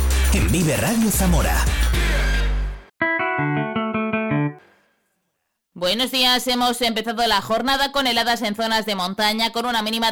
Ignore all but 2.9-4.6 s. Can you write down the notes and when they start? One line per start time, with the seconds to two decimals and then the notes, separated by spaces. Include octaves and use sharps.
3.02 E4
3.19 E4 F#4
3.38 D3
3.57 A3
3.76 A3
3.94 A3
4.13 A3
4.31 D3